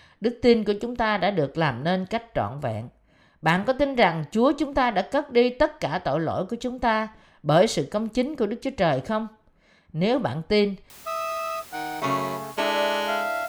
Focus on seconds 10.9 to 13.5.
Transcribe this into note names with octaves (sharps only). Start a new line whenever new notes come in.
E5 D#6 E6
D#3 F#5
F#2 C#3 A3 B5
G#3 D4 E4 A4 D5 E5
E5 F5